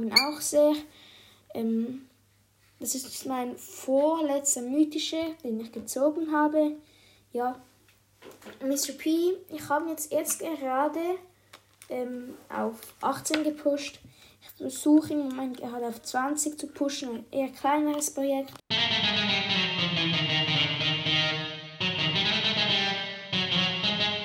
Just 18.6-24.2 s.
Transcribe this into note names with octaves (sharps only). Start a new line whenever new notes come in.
A3
A#3
A3
G#3
G#3
G3
G3
F#3
F3
E3
D#3
D#3
D#3
D3
D#3
D#3
F#3
D#3
G3
G#3
A3
A3
G#3
G3
F#3
F3
F#3
G#3
G#3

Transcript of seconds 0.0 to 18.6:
ihn auch sehr. Ähm, das ist mein vorletzter mythischer, den ich gezogen habe. Ja, Mr. P, ich habe jetzt jetzt gerade ähm, auf 18 gepusht. Ich versuche im Moment gerade auf 20 zu pushen. Ein eher kleineres Projekt,